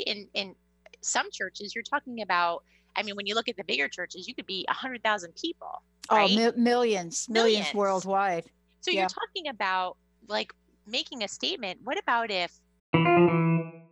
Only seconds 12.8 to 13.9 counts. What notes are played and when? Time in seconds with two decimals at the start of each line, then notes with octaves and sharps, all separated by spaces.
12.94 E3
13.05 F4
13.17 F3
13.28 E3